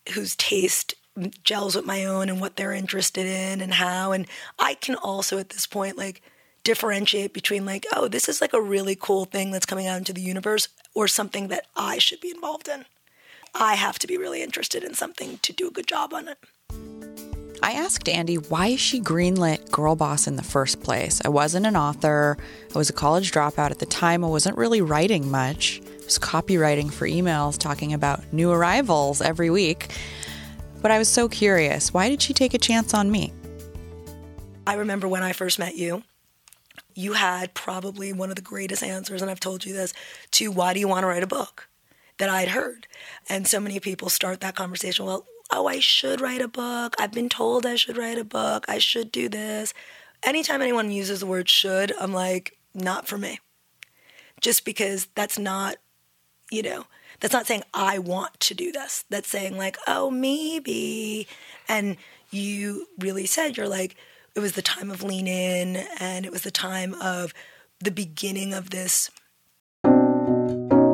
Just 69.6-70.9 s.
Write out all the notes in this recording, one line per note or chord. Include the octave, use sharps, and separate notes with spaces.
B2 C4 D4
B2
B2 C#4 D#4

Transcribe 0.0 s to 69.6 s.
whose taste gels with my own and what they're interested in and how. And i can also at this point like differentiate between like, oh, this is like a really cool thing that's coming out into the universe or something that I should be involved in. I have to be really interested in something to do a good job on it. I asked Andy why she greenlit Girl Boss in the first place. I wasn't an author. I was a college dropout at the time. I wasn't really writing much. I was copywriting for emails talking about new arrivals every week. But I was so curious. Why did she take a chance on me? I remember when I first met you, you had probably one of the greatest answers, and I've told you this, to why do you want to write a book that I'd heard. And so many people start that conversation, well, oh, I should write a book. I've been told I should write a book. I should do this. Anytime anyone uses the word should, I'm like, not for me. Just because that's not, you know, that's not saying I want to do this. That's saying, like, oh, maybe. And you really said, you're like, it was the time of lean in and it was the time of the beginning of this